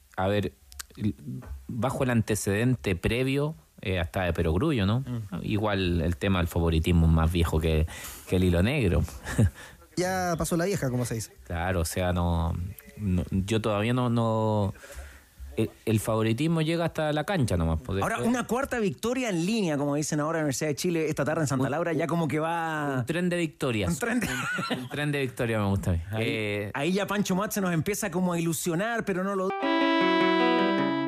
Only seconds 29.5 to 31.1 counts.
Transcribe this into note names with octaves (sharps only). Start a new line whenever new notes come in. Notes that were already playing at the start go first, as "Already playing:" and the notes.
Already playing: G4
C#4 E4
C#4
F#3
F#3
B3
G3
C#3